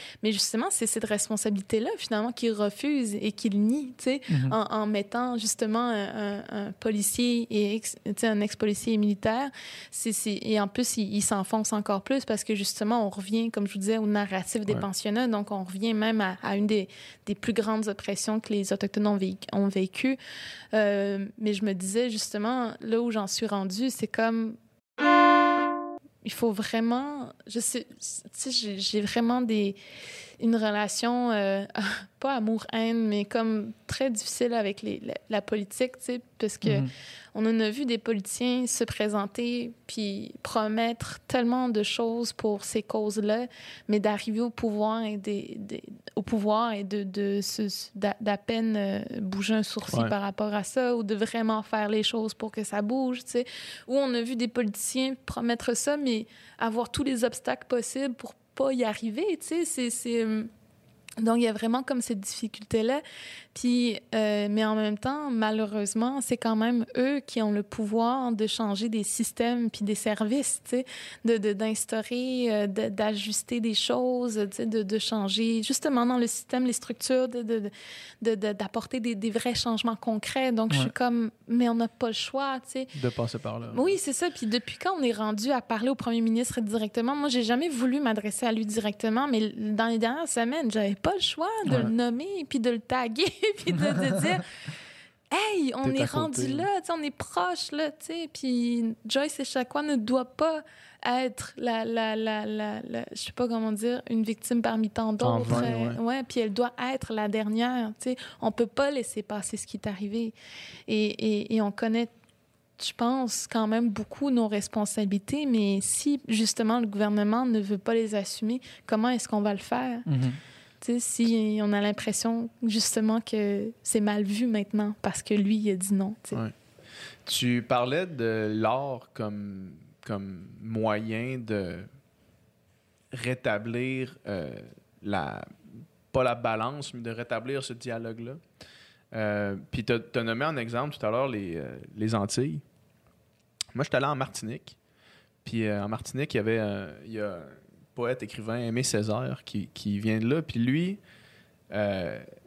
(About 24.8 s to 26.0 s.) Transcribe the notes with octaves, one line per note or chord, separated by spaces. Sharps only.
D4 F4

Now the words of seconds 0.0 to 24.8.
Mais justement, c'est cette responsabilité-là, finalement, qu'il refuse et qu'il nie, tu sais, Mhm. en, en mettant justement un, un- un policier et ex, un ex-policier militaire. C'est, c'est, et en plus, il, il s'enfonce encore plus parce que justement, on revient, comme je vous disais, au narratif des Ouais. pensionnats. Donc, on revient même à, à une des, des plus grandes oppressions que les Autochtones ont, vécu. Ont vécu. Euh, mais je me disais justement, là où j'en suis rendue, c'est comme